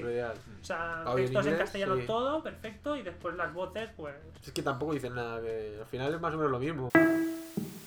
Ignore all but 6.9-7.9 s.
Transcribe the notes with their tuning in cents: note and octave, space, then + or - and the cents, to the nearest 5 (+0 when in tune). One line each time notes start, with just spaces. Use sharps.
E4 -15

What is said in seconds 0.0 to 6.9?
lo ideal. O sea, bien textos en inglés, castellano sí. todo, perfecto. Y después las voces, pues. Es que tampoco dicen nada, que al final es más o menos lo mismo.